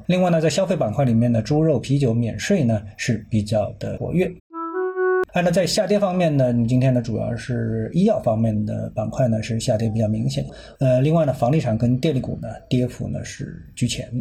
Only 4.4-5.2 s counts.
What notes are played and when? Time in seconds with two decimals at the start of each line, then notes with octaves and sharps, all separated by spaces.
4.53 E4
4.73 F#4
4.93 F#4